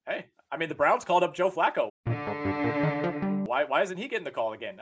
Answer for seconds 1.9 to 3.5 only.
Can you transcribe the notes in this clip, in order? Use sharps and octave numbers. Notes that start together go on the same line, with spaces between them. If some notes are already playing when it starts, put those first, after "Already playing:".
A#2 D3
G#2
G2
A#2
D#3
F3
G3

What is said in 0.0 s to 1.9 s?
Hey, I mean the Browns called up Joe Flacco.